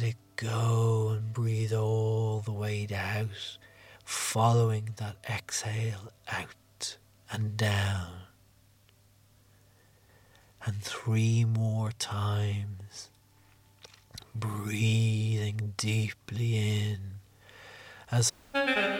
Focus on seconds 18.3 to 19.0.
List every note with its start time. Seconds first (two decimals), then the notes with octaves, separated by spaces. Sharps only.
18.55 C#4
18.67 C4
18.76 G#3
18.80 G3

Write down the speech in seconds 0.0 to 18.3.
it go and breathe all the way out, following that exhale out and down. And three more times, breathing deeply in, as